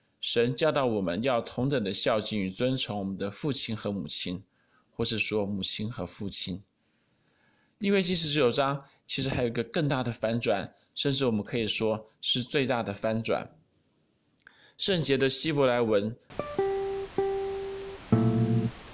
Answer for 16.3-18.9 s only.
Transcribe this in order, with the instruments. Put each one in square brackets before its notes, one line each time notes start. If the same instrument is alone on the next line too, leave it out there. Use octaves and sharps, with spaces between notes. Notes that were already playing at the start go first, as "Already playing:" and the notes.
[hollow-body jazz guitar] D5
G4
G4
B1 A#2 A3 E4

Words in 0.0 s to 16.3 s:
神教导我们要同等的孝敬与尊崇我们的父亲和母亲，或是说母亲和父亲。利未记十九章其实还有一个更大的反转，甚至我们可以说是最大的翻转。圣洁的希伯来文